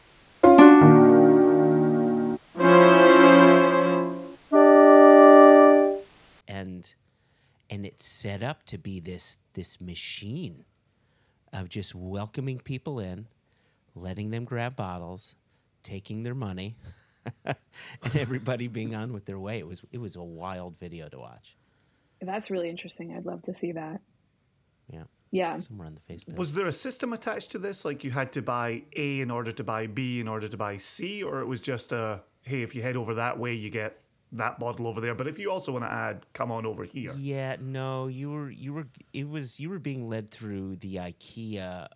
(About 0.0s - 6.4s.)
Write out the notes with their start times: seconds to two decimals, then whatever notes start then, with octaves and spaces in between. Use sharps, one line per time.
0.43 C#4 F4 C6
0.58 D4 F#4
0.81 A#2 D#3
2.61 F3 C#4 E4 C5
4.53 D4 G4 D5 D#5